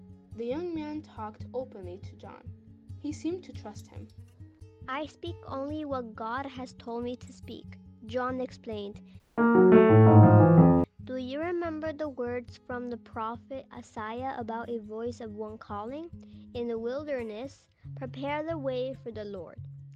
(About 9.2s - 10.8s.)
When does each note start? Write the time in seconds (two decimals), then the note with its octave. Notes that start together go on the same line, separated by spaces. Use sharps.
9.38 A#3
9.55 F#3
9.72 A3
9.89 A2
10.06 G#2
10.23 F3
10.40 E3
10.57 F2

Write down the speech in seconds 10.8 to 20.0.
Do you remember the words from the prophet Isaiah about a voice of one calling? In the wilderness, prepare the way for the Lord.